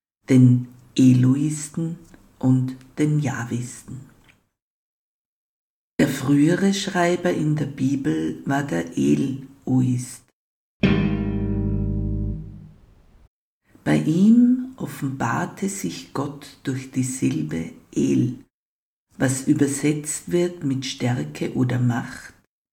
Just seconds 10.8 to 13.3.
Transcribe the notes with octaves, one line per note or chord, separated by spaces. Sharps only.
G#1 D#3 G3